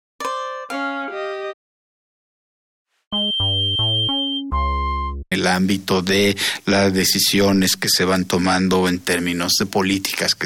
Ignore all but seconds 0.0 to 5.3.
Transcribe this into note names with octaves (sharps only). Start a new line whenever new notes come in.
C5 D5
C#4 F5
G4 D#5
G#3 G7
G2
A2
C#4
C#2 C6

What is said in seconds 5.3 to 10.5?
el ámbito de las decisiones que se van tomando en términos de políticas que